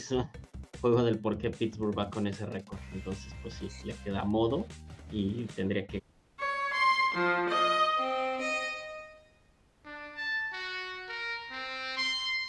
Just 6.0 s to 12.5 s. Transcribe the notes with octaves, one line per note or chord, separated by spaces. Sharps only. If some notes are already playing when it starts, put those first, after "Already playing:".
C#5
C6
F3
D#5
C4
D#5
D4
A5
F#4
A#4
C4
C6